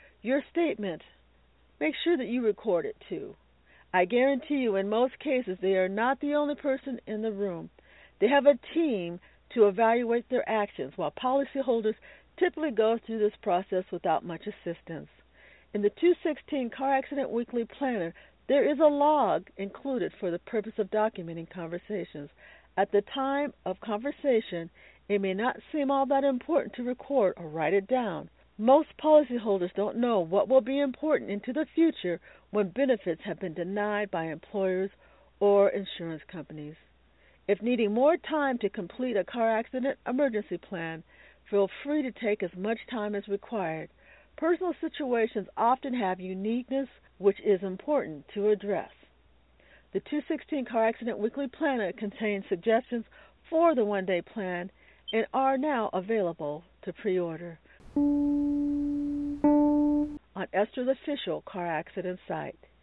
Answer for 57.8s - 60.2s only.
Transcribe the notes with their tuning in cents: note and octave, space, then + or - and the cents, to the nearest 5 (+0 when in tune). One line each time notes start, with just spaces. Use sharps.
D4 -30
D4 +5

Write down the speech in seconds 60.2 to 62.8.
on Estra's official car accident site